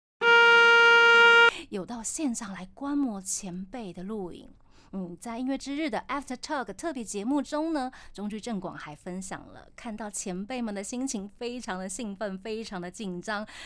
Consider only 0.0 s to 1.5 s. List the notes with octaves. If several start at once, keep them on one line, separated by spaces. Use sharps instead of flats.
A#4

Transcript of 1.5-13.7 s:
有到现场来观摩前辈的录影。嗯，在音乐之日的 After Talk 特别节目中呢，中居正广还分享了看到前辈们的心情，非常的兴奋，非常的紧张。